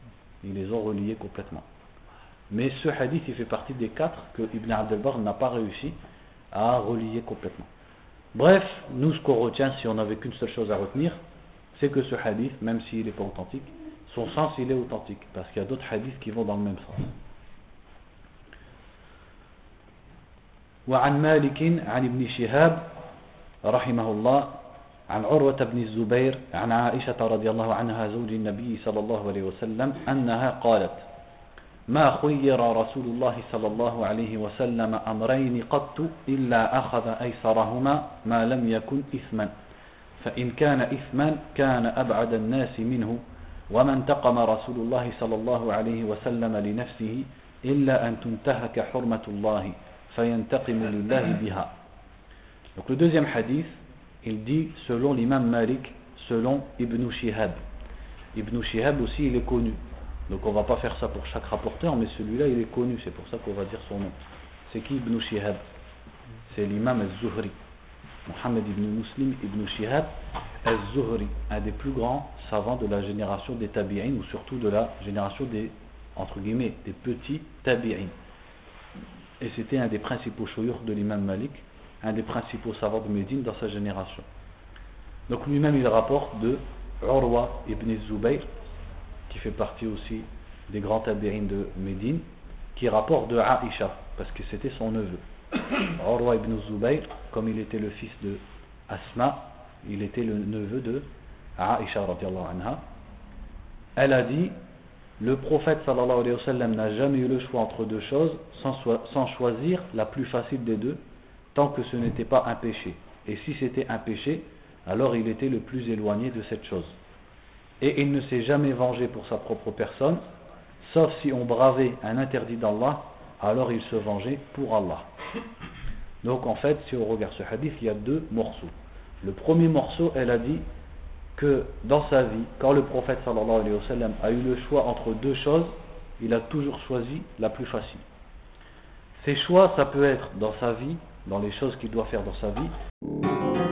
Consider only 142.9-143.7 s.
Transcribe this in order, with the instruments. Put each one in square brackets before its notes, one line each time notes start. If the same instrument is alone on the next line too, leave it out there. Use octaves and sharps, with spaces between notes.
[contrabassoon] D1
[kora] C#3 G3 F#4
[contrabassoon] G1 [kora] C4
[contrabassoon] G#1 [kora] F3 D#4 B4